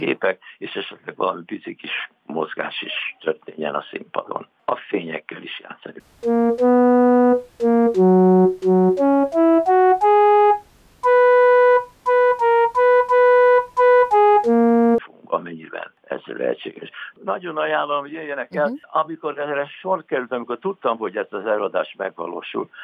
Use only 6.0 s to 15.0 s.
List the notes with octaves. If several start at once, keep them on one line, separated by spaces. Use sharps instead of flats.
A#3
B3
A#3
F#3
F#3
C#4
E4
F#4
G#4
B4
B4
A#4
B4
B4
B4
G#4
A#3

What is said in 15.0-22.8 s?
fogunk, amennyiben ez lehetséges. Nagyon ajánlom, hogy jöjjenek el. Uh-huh. Amikor erre sor került, amikor tudtam, hogy ez az előadás megvalósul,